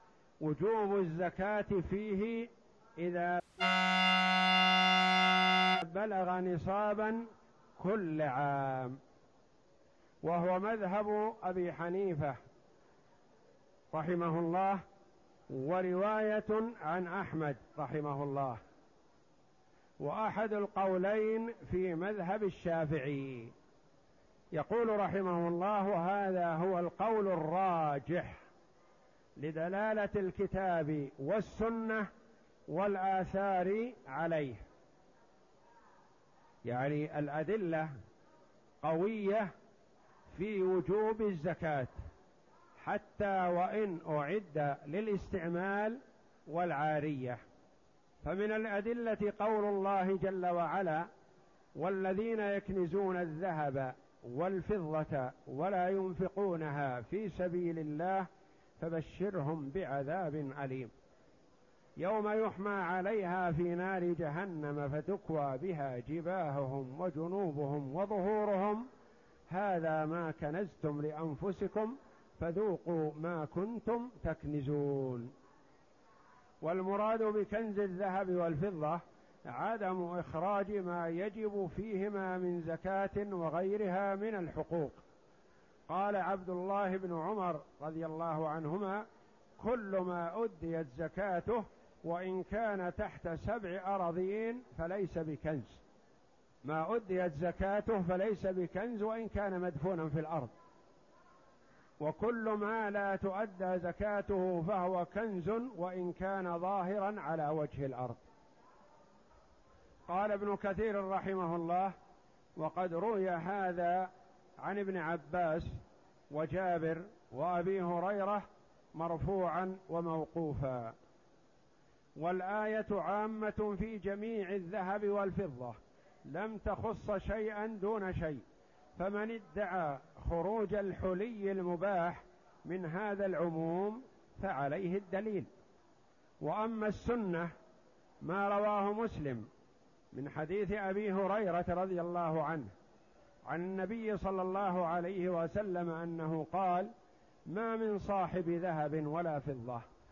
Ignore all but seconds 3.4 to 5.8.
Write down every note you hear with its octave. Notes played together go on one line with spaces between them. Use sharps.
F#3 F5